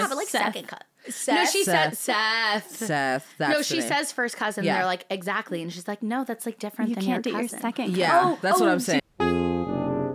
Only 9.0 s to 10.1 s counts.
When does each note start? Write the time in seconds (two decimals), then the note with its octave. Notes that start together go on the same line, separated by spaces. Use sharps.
9.20 F2 F3 G#4
9.66 F#1 C3 D4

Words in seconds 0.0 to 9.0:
Yeah, but like Seth. second cousin. No, she said Seth. Seth. Seth. That's no, she name. says first cousin. Yeah. They're like exactly, and she's like, no, that's like different You than can't do your your cousin. second. Yeah, Oh, that's what oh, I'm saying.